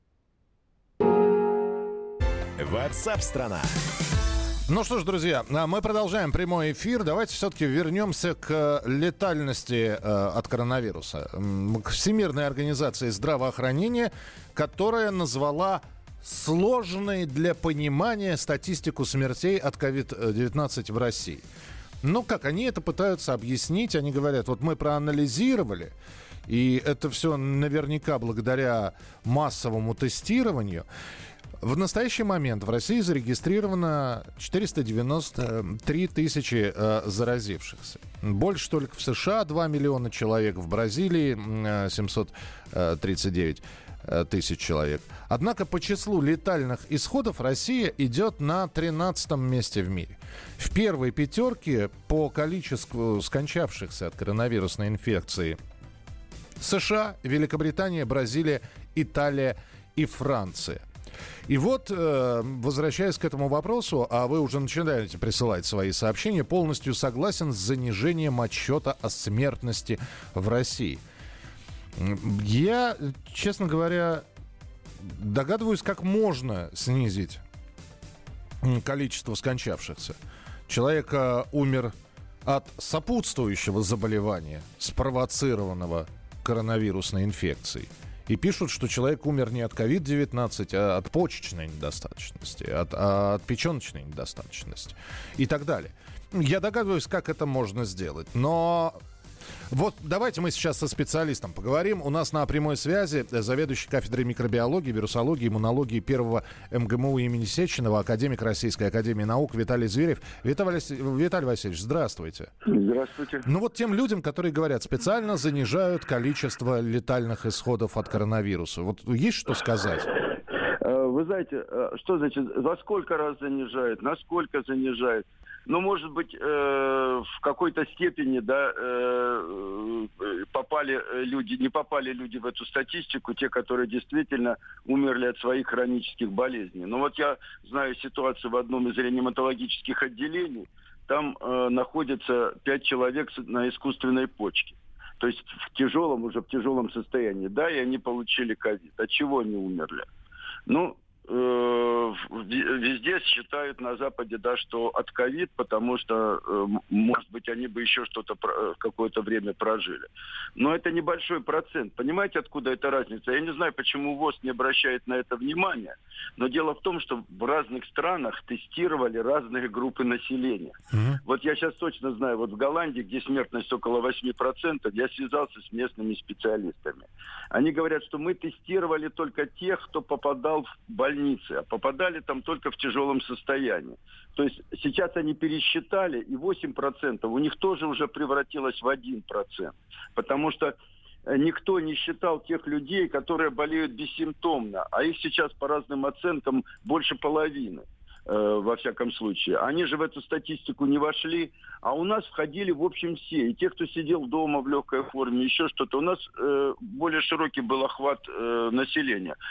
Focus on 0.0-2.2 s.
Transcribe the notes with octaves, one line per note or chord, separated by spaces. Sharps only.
F#3 A#3 G#4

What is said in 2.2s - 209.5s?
Ватсап-страна! Ну что ж, друзья, а мы продолжаем прямой эфир. Давайте все-таки вернемся к летальности э, от коронавируса. К Всемирной организации здравоохранения, которая назвала сложной для понимания статистику смертей от COVID-19 в России. Ну как, они это пытаются объяснить. Они говорят, вот мы проанализировали, и это все наверняка благодаря массовому тестированию. В настоящий момент в России зарегистрировано 493 тысячи э, заразившихся. Больше только в США 2 миллиона человек, в Бразилии э, 739 э, тысяч человек. Однако по числу летальных исходов Россия идет на 13 месте в мире. В первой пятерке по количеству скончавшихся от коронавирусной инфекции США, Великобритания, Бразилия, Италия и Франция. И вот, э, возвращаясь к этому вопросу, а вы уже начинаете присылать свои сообщения, полностью согласен с занижением отчета о смертности в России. Я, честно говоря, догадываюсь, как можно снизить количество скончавшихся. Человек э, умер от сопутствующего заболевания, спровоцированного коронавирусной инфекцией. И пишут, что человек умер не от COVID-19, а от почечной недостаточности, от, а от печеночной недостаточности и так далее. Я догадываюсь, как это можно сделать, но вот давайте мы сейчас со специалистом поговорим. У нас на прямой связи заведующий кафедрой микробиологии, вирусологии, иммунологии первого МГМУ имени Сеченова, академик Российской Академии Наук Виталий Зверев. Виталий, Виталий Васильевич, здравствуйте. Здравствуйте. Ну вот тем людям, которые говорят, специально занижают количество летальных исходов от коронавируса. Вот есть что сказать? Э, Вы знаете, э, что значит, за сколько раз занижает, насколько занижает? Ну, может быть, э, в какой-то степени, да, э, э, попали люди, не попали люди в эту статистику, те, которые действительно умерли от своих хронических болезней. Но вот я знаю ситуацию в одном из реаниматологических отделений. Там э, находится пять человек на искусственной почке. То есть в тяжелом, уже в тяжелом состоянии. Да, и они получили ковид. От чего они умерли? Ну, везде считают на Западе, да, что от ковид, потому что, э, может быть, они бы еще что-то э, какое-то время прожили. Но это небольшой процент. Понимаете, откуда эта разница? Я не знаю, почему ВОЗ не обращает на это внимания, но дело в том, что в разных странах тестировали разные группы населения. Вот я сейчас точно знаю, вот в Голландии, где смертность около 8%, я связался с местными специалистами. Они говорят, что мы тестировали только тех, кто попадал в больницы, а попадали там только в тяжелом состоянии. То есть сейчас они пересчитали, и 8% у них тоже уже превратилось в 1%. Потому что э, никто не считал тех людей, которые болеют бессимптомно, а их сейчас по разным оценкам больше половины во всяком случае. Они же в эту статистику не вошли, а у нас входили в общем все. И те, кто сидел дома в легкой форме, еще что-то. У нас э, более широкий был охват э, населения.